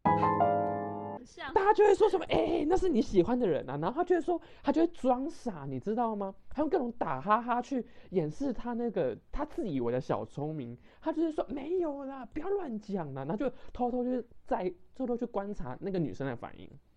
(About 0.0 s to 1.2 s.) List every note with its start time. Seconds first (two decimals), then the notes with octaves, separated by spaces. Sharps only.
0.05 G#2 E3 G#5 B5
0.22 A5 C6
0.40 D5 F5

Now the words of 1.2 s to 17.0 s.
大家就会说什么，哎，那是你喜欢的人啊，然后他就会说，他就会装傻，你知道吗？他用各种打哈哈去掩饰他那个他自以为的小聪明，他就是说没有啦，不要乱讲啦，然后就偷偷就是在偷偷去观察那个女生的反应。